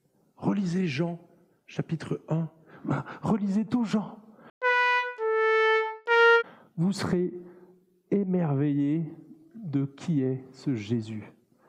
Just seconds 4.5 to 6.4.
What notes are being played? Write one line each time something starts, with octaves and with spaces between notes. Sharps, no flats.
B4
A4
A#4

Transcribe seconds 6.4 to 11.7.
Vous serez émerveillés de qui est ce Jésus.